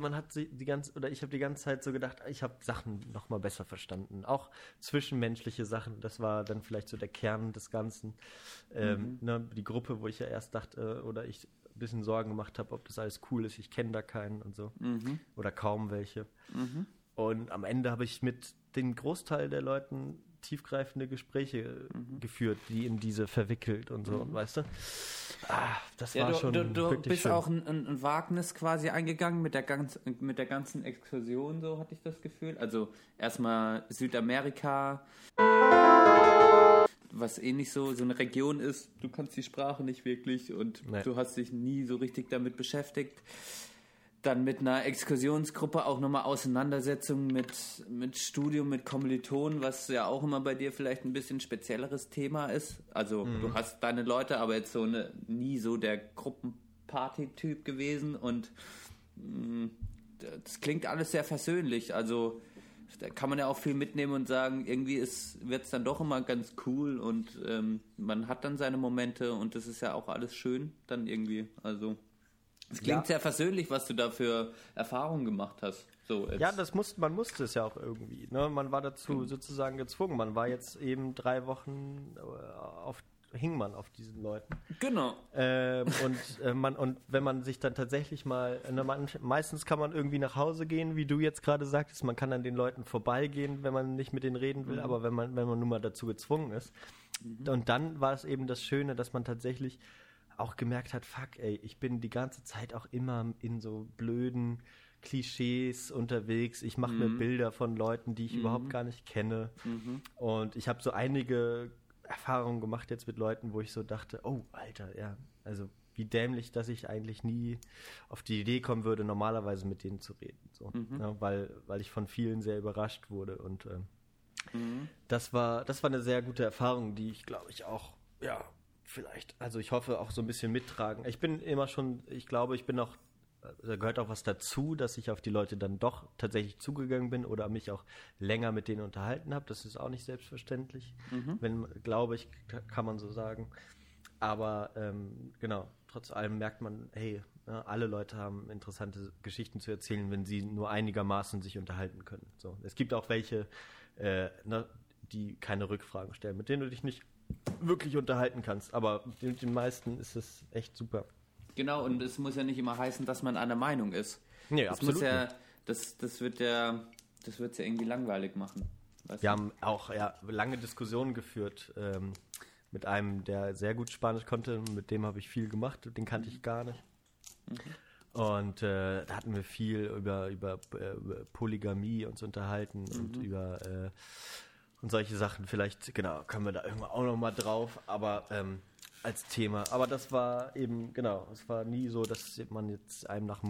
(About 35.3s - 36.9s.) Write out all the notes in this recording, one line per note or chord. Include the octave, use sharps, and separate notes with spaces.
A3 B4
C4
F4
E4
G#3 G#4
A4
G#3 G#4
A4
G#3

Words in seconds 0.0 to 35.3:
Man hat sie die ganze oder ich habe die ganze Zeit so gedacht, ich habe Sachen noch mal besser verstanden, auch zwischenmenschliche Sachen. Das war dann vielleicht so der Kern des Ganzen. Ähm, ne, die Gruppe, wo ich ja erst dachte äh, oder ich bisschen Sorgen gemacht habe, ob das alles cool ist. Ich kenne da keinen und so oder kaum welche. Und am Ende habe ich mit dem Großteil der Leuten tiefgreifende Gespräche äh, geführt, die in diese verwickelt und so, weißt du? Ah, das Ja, war du, schon du, du wirklich bist schön. auch ein, ein, ein Wagnis quasi eingegangen mit der, ganz, mit der ganzen Exkursion, so hatte ich das Gefühl. Also erstmal Südamerika,